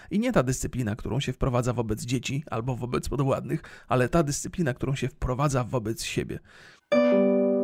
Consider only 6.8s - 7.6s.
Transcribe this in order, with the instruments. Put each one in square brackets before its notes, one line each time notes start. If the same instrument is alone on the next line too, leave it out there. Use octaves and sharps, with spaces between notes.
[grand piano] B3 [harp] D5
[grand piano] G3